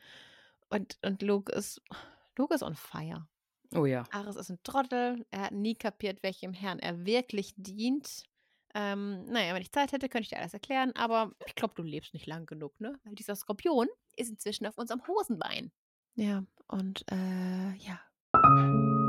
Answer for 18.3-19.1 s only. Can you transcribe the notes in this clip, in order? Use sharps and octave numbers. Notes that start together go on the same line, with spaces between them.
E6
C#3 D#6
A3